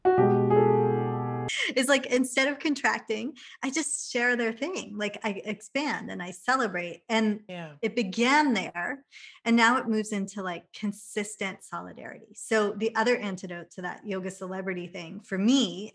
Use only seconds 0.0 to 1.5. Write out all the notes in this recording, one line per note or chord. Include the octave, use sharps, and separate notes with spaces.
F#4
B2 G#3 G4
G#4
A4